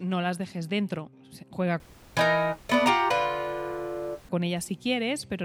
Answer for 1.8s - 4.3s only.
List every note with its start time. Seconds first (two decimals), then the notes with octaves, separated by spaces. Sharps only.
2.17 E3 D#4 A#4
2.69 A3 B3 D4
2.86 F4 G4 F#5 A#5
3.10 D3 F4 B4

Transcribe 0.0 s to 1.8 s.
no las dejes dentro. Juega